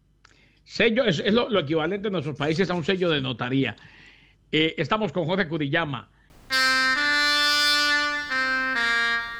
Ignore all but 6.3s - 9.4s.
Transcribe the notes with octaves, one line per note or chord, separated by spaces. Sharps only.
C4
D4
C4
A#3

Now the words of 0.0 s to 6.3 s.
Sello es, lo, equivalente en nuestros países a un sello de notaría. Eh, estamos con Jorge Kuriyama